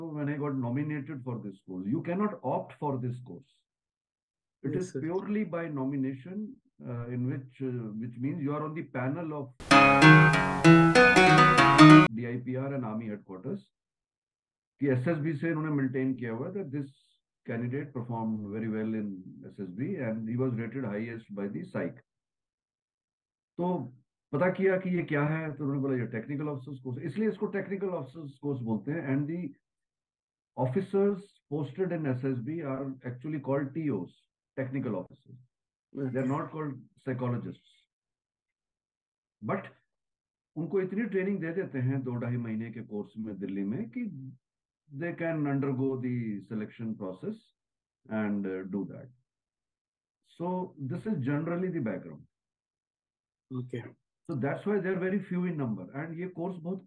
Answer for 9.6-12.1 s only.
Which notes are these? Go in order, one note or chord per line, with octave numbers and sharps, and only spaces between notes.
G#2 C#3 C#4
D#3 F#3
F#2
E3
F#2 B3
F#3 F#4
D#3 F#3
B3
A2 C#3 C#4
D#3 D#4
F#3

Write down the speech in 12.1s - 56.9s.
DIPR and army headquarters कि SSB से इन्होंने maintain किया हुआ that this candidate performed very well in SSB and he was rated highest by the psych तो पता किया कि ये क्या है तो उन्होंने बोला ये टेक्निकल ऑफिसर्स कोर्स इसलिए इसको टेक्निकल ऑफिसर्स कोर्स बोलते हैं and the officers posted in SSB are actually called TOs technical officers they are not called psychologist but उनको इतनी ट्रेनिंग दे देते हैं दो ढाई महीने के कोर्स में दिल्ली में कि they can undergo the selection process and do that so this is generally the background okay so that's why they are very few in number and ये कोर्स बहुत